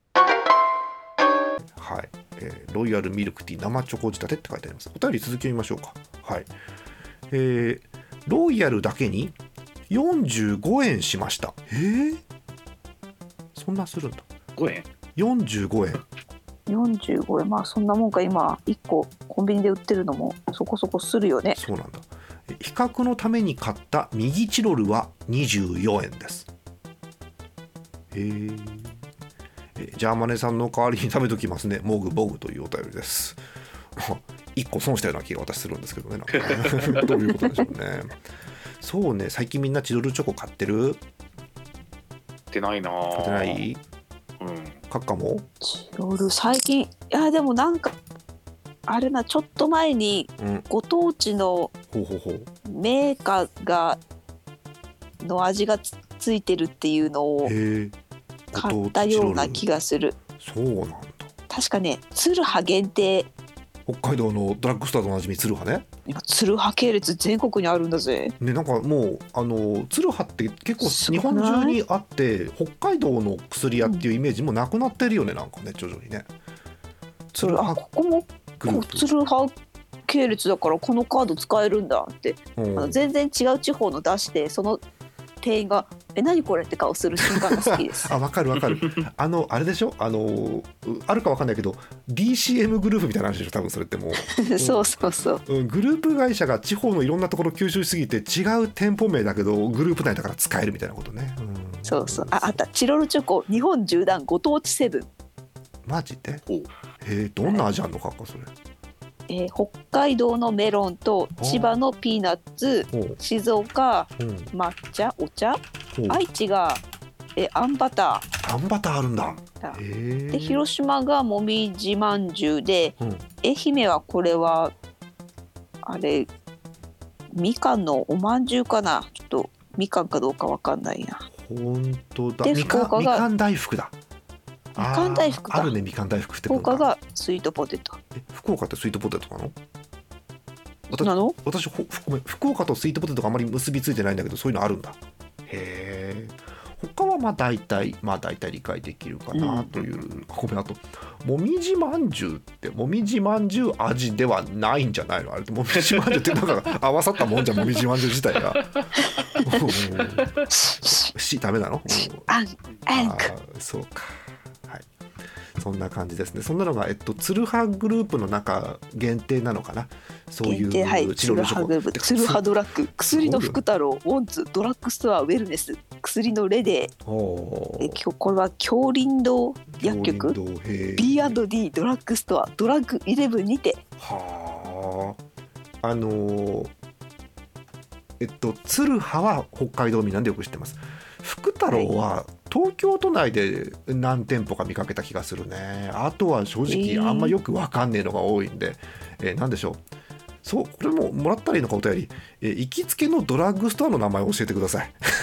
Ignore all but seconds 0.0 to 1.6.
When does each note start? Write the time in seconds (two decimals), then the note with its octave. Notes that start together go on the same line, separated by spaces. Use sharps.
0.15 F3 F#4 C#6
0.27 G4 A#4 F5
0.46 E5 C6
1.18 D4 D#4 G4 C#5